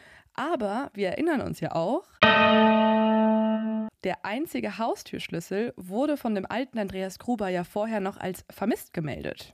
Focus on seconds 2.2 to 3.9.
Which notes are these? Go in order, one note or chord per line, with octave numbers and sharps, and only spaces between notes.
A3 D#5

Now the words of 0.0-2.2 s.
Aber wir erinnern uns ja auch,